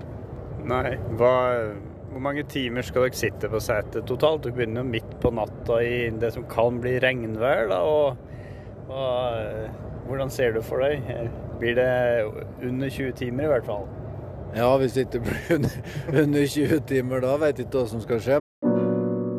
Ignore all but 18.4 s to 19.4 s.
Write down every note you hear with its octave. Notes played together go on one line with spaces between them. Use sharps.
A#2 F#3 B3 D4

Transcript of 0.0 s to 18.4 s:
Nei. Hva, hvor mange timer skal dere sitte på setet totalt? Du begynner jo midt på natta i det som kan bli regnvær, da. Og, og hvordan ser du for deg? Blir det under 20 timer i hvert fall? Ja, hvis det ikke blir under, under 20 timer da, vet jeg ikke hva som skal skje.